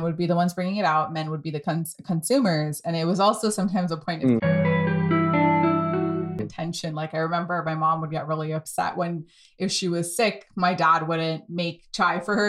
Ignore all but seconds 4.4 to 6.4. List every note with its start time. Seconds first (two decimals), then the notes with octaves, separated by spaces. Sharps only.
4.42 G2 E3 C#5
4.65 B4
4.87 G4
5.11 E4
5.34 D4
5.63 E4
5.93 F#4